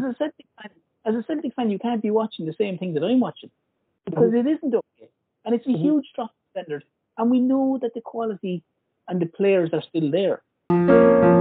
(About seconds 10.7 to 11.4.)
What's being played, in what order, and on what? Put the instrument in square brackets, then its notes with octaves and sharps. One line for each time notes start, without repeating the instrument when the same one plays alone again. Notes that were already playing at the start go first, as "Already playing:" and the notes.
Already playing: [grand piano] F3
A#3 C#4
F3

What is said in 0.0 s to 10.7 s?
as a Celtic fan, as a Celtic fan, you can't be watching the same thing that I'm watching because it isn't okay, and it's a Mhm. huge drop standard. And we know that the quality and the players are still there.